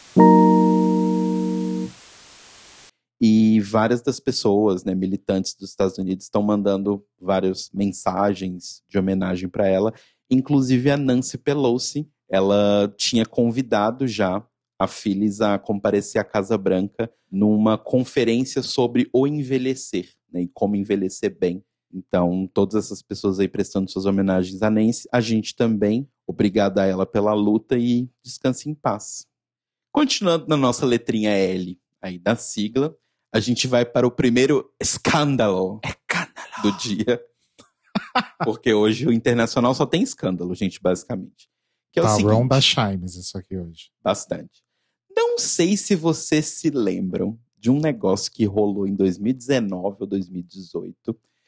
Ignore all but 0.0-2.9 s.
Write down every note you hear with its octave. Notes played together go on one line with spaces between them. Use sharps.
F#3 A#3 D#4 A#4 A#5